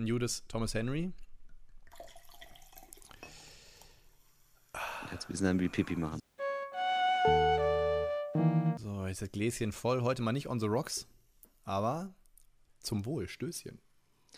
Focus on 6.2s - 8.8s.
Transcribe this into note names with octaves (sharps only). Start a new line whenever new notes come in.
C#5
F#5
D#2 A4
D5
D#3 E3 A#3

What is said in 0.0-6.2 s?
ein Judas Thomas Henry. Jetzt müssen dann wie Pipi machen.